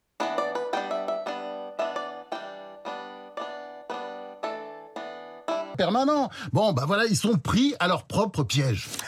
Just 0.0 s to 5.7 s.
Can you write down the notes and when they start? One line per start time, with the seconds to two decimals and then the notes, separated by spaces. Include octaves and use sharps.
0.20 E3 B3 D4 B4
0.38 D5
0.55 B4
0.73 G3 B3 D4 G5
0.91 E5
1.08 E5
1.26 G3 B3 D4
1.79 E3 B3 D4 E5
1.96 D5
2.32 E3 G3 D4 G5
2.85 G3 B3 D4
3.37 E3 B3 D4 D5
3.90 G3 B3 D4 B4
4.43 E3 A3 D4 A4
4.96 E3 B3 D4
5.48 G3 D4 E4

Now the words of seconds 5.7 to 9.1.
permanent. Bon, bah voilà, ils sont pris à leur propre piège.